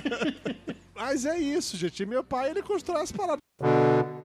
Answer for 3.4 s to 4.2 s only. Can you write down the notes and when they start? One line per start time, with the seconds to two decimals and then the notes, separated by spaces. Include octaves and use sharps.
3.61 B2 D3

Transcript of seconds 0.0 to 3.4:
Mas é isso, gente. Meu pai, ele constrói as paradas.